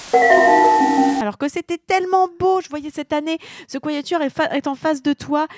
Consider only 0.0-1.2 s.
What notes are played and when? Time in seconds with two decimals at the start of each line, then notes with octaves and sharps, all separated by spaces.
0.13 A#4 F#5
0.22 F5
0.30 F#4 E5
0.37 F4 F5
0.48 D#4
0.64 A#4
0.80 C#4
0.98 C#4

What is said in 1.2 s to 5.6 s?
Alors que c'était tellement beau. Je voyais cette année, ce Quieture est, en face de toi.